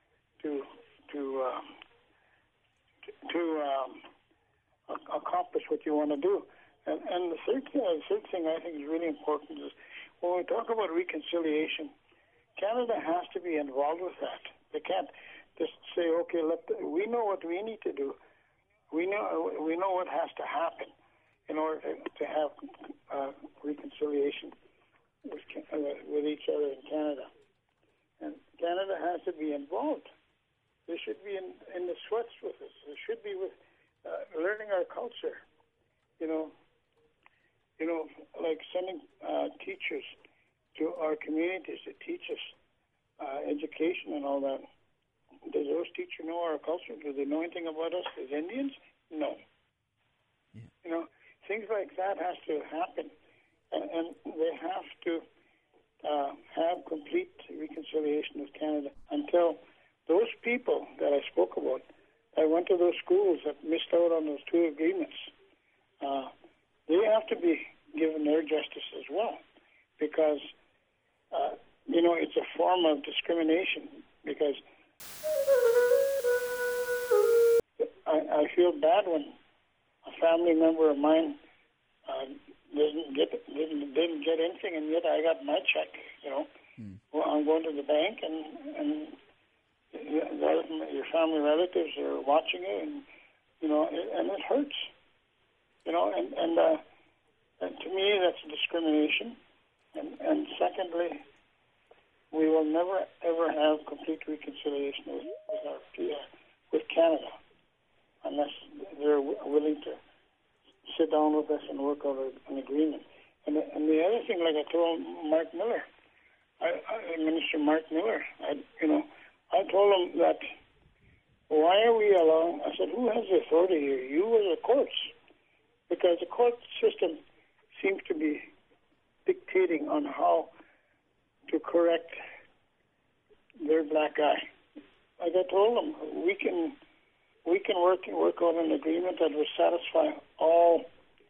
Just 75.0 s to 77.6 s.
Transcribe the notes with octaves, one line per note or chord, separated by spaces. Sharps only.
D#5
C#5
C#5
B4
A#4
B4
C#5
B4
G#4
A#4